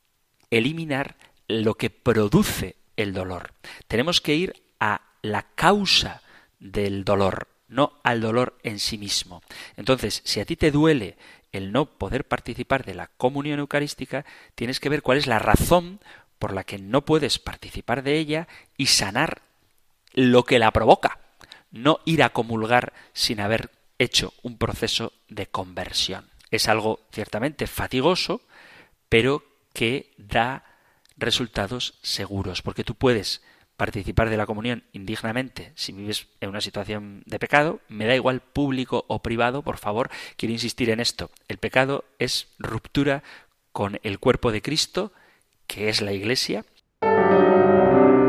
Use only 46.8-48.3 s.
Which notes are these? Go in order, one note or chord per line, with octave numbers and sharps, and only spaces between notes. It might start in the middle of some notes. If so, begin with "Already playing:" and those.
G2 A4
F#3 G4
F#3 D#4
G2
F#3
C2
C3 D4